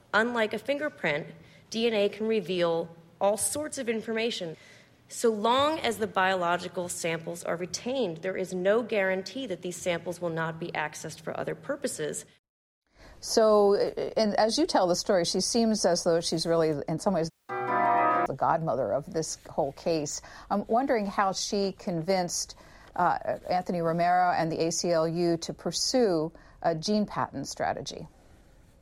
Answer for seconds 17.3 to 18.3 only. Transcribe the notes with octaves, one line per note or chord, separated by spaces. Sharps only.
B2 G4
G3 B3 D#4 F4
D#4 D#5
C#5 E5
E3 F4 C5 F5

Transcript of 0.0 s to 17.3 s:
Unlike a fingerprint, DNA can reveal all sorts of information. So long as the biological samples are retained, there is no guarantee that these samples will not be accessed for other purposes. So, and as you tell the story, she seems as though she's really, in some ways,